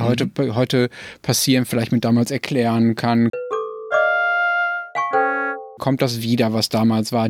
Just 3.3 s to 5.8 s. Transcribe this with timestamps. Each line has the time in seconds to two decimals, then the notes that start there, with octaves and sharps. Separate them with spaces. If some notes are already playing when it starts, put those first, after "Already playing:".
3.33 B4
3.51 G4 A4 D6
3.92 D5 D#5 F5 D6
4.95 F5 G#5 C#6
5.13 C#4 A4 C5 G5